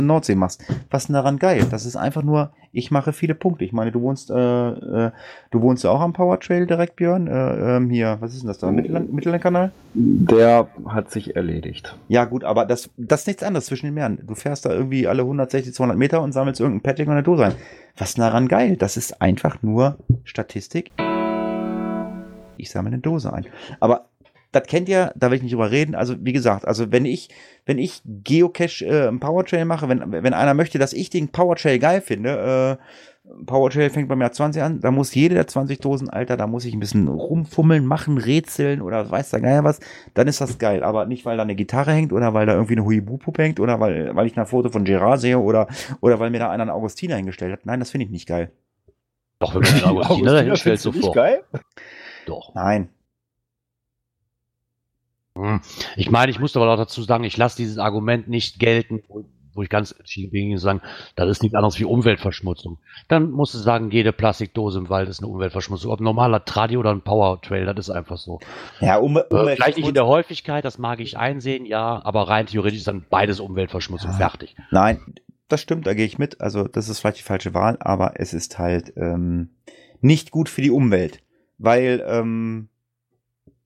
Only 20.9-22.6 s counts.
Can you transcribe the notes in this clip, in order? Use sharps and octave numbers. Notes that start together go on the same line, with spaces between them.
F#3 A3 E4